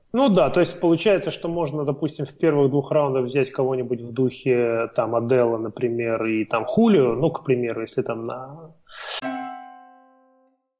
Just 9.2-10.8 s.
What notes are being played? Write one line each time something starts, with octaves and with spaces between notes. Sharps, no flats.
C4 E5 F#5